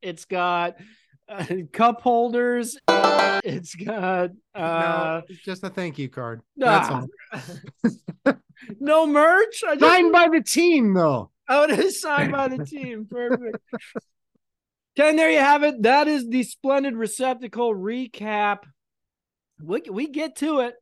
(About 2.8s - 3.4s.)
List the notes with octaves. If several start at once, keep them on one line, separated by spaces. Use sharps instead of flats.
G3 B4
D4 A4
G3 G4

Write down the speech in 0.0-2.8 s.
It's got uh, cup holders.